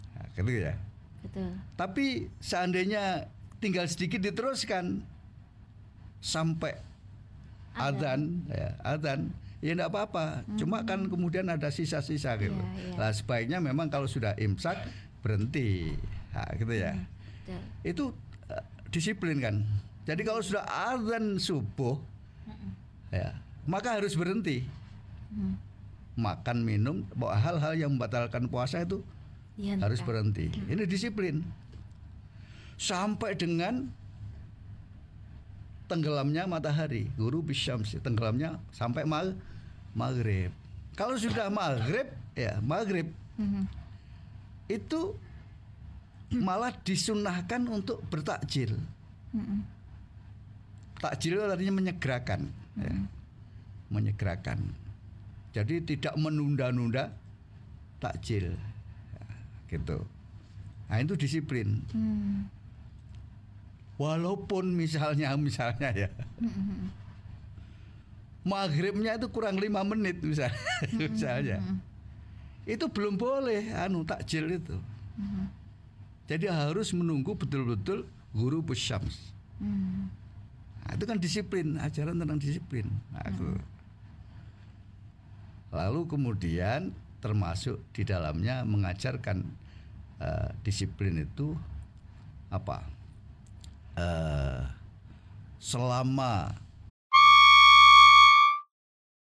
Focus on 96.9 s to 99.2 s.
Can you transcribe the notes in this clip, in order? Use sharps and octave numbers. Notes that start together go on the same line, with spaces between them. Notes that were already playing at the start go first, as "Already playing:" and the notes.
C#6 D6